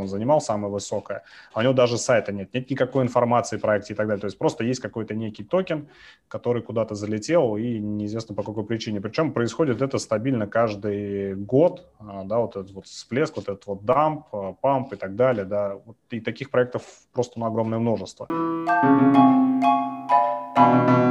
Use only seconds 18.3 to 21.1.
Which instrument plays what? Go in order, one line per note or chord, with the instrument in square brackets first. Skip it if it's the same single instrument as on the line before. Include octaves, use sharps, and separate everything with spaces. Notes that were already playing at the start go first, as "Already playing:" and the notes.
Already playing: [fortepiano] E3
[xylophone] F5 A5 D6 G6
[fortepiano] C#3
C#3
[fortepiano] C3 [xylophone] F5 G#5 C#6
[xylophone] F5 G#5 C#6
D5 F5 G#5 B5
[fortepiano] B2 [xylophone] D5 F5 G#5 B5
[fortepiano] B2
B2